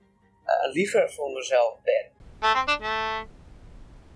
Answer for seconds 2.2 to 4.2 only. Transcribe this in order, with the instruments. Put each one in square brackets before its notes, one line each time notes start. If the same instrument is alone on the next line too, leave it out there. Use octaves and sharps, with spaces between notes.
[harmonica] A3
C4
D4
A3